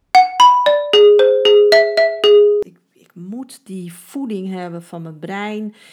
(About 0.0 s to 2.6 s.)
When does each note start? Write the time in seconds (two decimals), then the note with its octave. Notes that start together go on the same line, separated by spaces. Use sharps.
0.15 F#5
0.40 B5
0.66 D5
0.93 G#4
1.19 C5
1.45 G#4
1.72 E5
1.97 E5
2.24 G#4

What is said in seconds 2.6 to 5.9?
Ik, ik moet die voeding hebben van mijn brein.